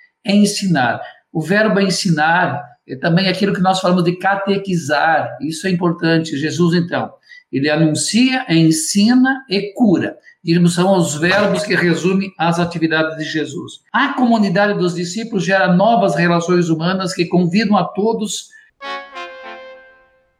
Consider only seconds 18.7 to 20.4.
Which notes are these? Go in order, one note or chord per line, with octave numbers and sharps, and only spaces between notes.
A3 C#4 F#4 C#5
C4 F4 C5
A3 C4 F4